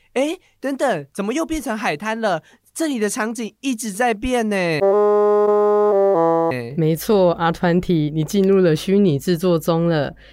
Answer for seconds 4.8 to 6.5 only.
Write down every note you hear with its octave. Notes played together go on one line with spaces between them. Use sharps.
G3
G#3
G#3
G3
E3